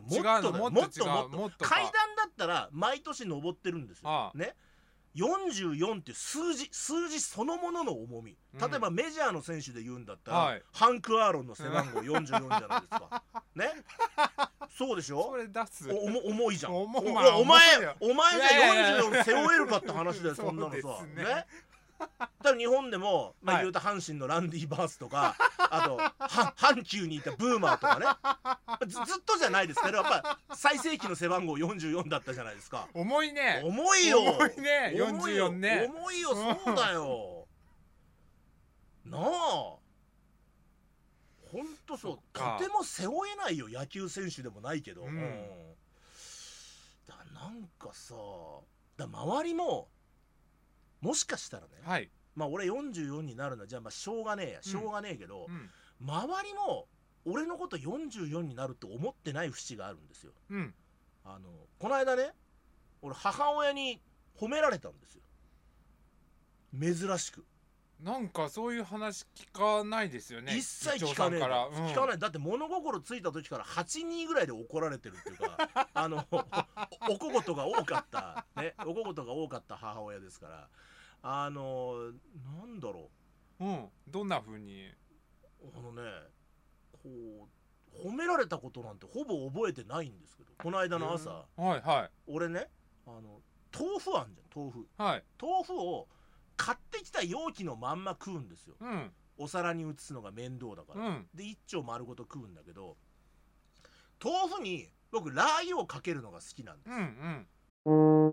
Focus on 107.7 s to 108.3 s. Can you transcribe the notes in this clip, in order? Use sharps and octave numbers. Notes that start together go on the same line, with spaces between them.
D#3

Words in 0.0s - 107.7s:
もっともっともっともっと階段だったら毎年登ってるんですよ、ね？44って数字数字そのものの重み。うん。例えばメジャーの選手で言うんだったら、はい。ハンク・アーロンの背番号44じゃないですか。ね？そうでしょ？それ出す。お重重いじゃん。お前お前いやいやいや。が44背負えるかって話だよそんなのさ。ね。ね？多分日本でも、まあ、はい。言うと阪神のランディ・バースとか、 あとは阪急にいたブーマーとかね。ずずっとじゃないですけどやっぱ最盛期の背番号44だったじゃないですか。重いね。重いよ。重いね。重いよ。44ね。重いよ。そうだよ。なあ。ほんとそうとても背負えないよ野球選手でもないけど、うん。だからなんかさだ周りも もしかしたらね、はい、まあ俺44になるのはじゃあまあしょうがねえや。しょうがねえけど、うん。周りも 俺のこと44になるって思ってない節があるんですよ。うん、あのこの間ね俺母親に褒められたんですよ。珍しくなんかそういう話聞かないですよね一切聞かねえ一丁さん聞かない。だって物心ついた時から8人ぐらいで怒られてるっていうか あのお お小言が多かった。ね。お小言が多かった母親ですから。あのなんだろう。ん、うん、どんな風に？うあのねこう褒められたことなんてほぼ覚えてないんですけどこの間の朝、はいはい。俺ねあの豆腐あんじゃん豆腐。はい。豆腐を買ってきた容器のまんま食うんですよ。うん。お皿に移すのが面倒だから、うん。で一丁丸ごと食うんだけど豆腐に僕ラー油をかけるのが好きなんでうんうん。